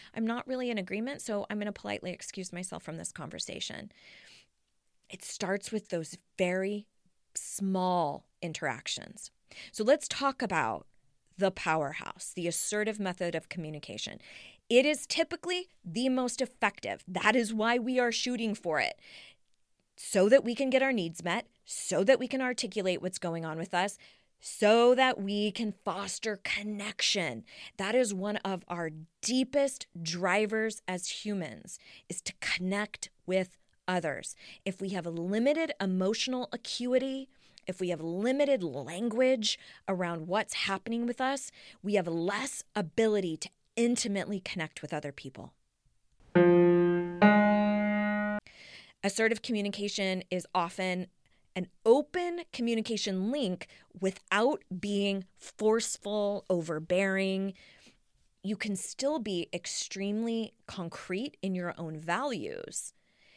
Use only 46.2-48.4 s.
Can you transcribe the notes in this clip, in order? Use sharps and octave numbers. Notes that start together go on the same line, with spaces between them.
F3
G#3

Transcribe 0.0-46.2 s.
I'm not really in agreement, so I'm going to politely excuse myself from this conversation. It starts with those very small interactions. So let's talk about the powerhouse, the assertive method of communication. It is typically the most effective. That is why we are shooting for it. So that we can get our needs met, so that we can articulate what's going on with us, so that we can foster connection. That is one of our deepest drivers as humans is to connect with others. If we have limited emotional acuity, if we have limited language around what's happening with us, we have less ability to intimately connect with other people.